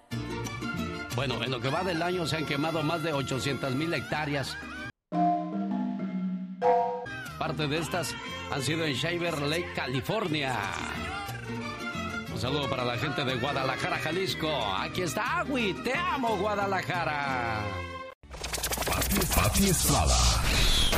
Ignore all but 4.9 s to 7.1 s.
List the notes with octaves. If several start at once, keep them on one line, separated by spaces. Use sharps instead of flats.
F3 D#4 F5
G3
B3
F#3
B4 F5 F#5 G#5 A#5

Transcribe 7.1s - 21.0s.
Parte de estas han sido en Shaver Lake, California. Un saludo para la gente de Guadalajara, Jalisco. Aquí está Agui. Te amo, Guadalajara. Pati Estrada.